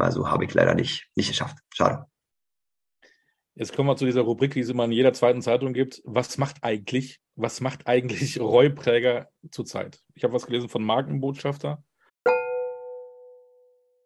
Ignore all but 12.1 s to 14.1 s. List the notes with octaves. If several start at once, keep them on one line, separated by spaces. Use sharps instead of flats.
B4 F#5 A5